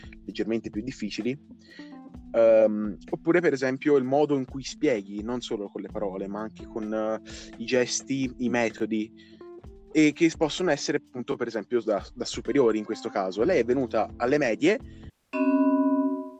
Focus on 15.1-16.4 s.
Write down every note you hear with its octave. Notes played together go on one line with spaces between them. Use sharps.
C4 C#4 F#4 D#5 B5